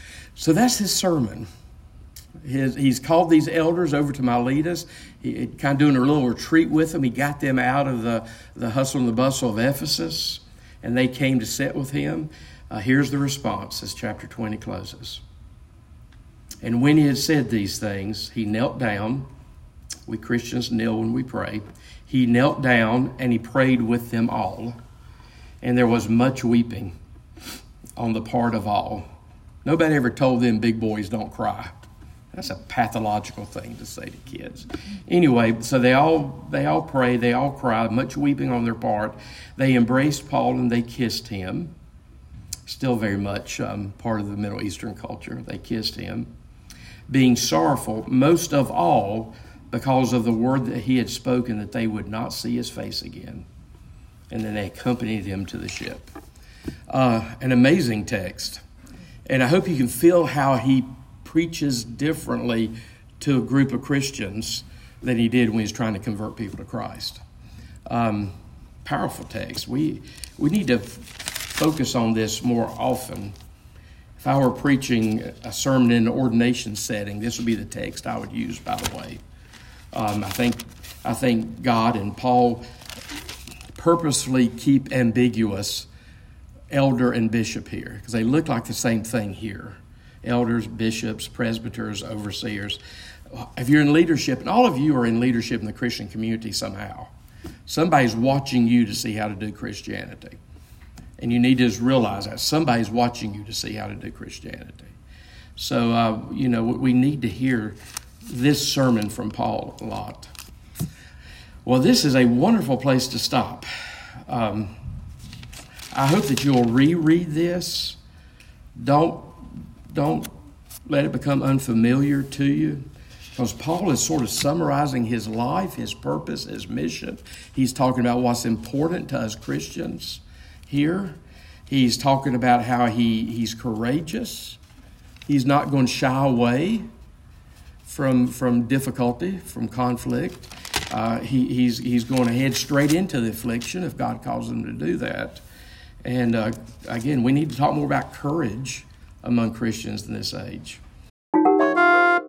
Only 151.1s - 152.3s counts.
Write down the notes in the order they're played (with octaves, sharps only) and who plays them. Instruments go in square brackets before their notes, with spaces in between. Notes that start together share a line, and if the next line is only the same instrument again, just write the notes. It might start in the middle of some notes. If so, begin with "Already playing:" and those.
[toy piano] D#4 F4 C#5
G4 A#4 F#5
[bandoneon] C#5 [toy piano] E5 C6 C#6
[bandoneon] F4 F5
[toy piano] A#4 C5